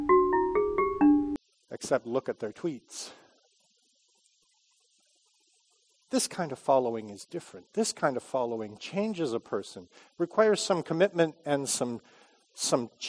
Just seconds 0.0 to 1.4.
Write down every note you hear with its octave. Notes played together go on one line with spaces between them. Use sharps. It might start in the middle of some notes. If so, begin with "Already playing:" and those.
Already playing: D4
F#4
E4
G#4
G4
D4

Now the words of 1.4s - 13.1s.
except look at their tweets. This kind of following is different. This kind of following changes a person, requires some commitment and some, some,